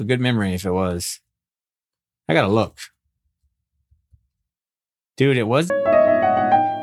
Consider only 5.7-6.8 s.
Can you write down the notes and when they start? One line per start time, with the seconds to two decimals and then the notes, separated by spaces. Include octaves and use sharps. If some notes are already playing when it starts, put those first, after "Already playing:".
Already playing: C#5
5.85 E5
5.92 D#5
6.07 E5
6.22 F#5
6.37 F#5
6.52 G5